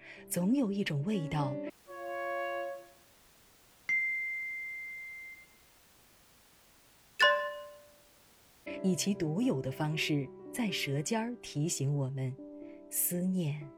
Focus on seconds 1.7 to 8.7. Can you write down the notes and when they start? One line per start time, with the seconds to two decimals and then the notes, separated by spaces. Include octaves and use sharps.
1.88 F4 C#5
3.89 C7
7.20 D5 C6 F#6 A6 E7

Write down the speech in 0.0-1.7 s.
总有一种味道，